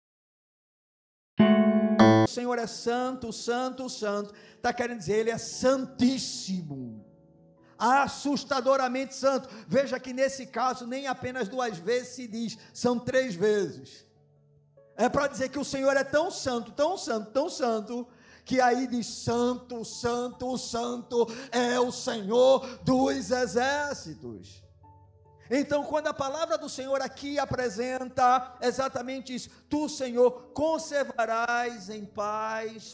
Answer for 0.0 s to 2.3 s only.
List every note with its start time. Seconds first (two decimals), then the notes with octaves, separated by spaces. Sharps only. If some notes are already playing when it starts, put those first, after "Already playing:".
1.39 G#3 A3 F#4
2.00 A2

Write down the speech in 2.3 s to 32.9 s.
Senhor é santo, santo, santo, está querendo dizer, ele é santíssimo assustadoramente santo. Veja que nesse caso nem apenas duas vezes se diz, são três vezes. É para dizer que o Senhor é tão santo, tão santo, tão santo, que aí diz: Santo, Santo, Santo é o Senhor dos exércitos. Então, quando a palavra do Senhor aqui apresenta exatamente isso, tu, Senhor, conservarás em paz,